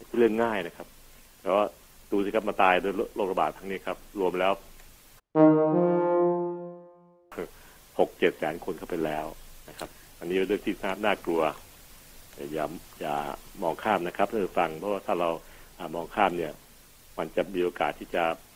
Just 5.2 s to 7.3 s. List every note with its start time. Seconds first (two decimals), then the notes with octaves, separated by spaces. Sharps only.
5.36 D#3
5.73 F3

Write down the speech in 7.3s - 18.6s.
หกเจ็ดแสนคนเข้าไปแล้วนะครับ อันนี้เป็นเรื่องที่น่านากลัวอย่าอย่ามองข้ามนะครับท่านผู้ฟังเพราะว่าถ้าเรามองข้ามเนี่ยมันจะมีโอกาสที่จะ